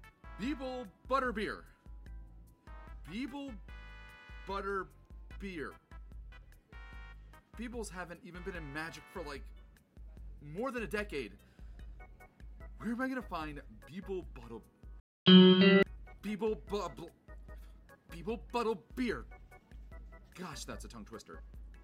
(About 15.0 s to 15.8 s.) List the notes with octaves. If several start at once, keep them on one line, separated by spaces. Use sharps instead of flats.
F#3
G3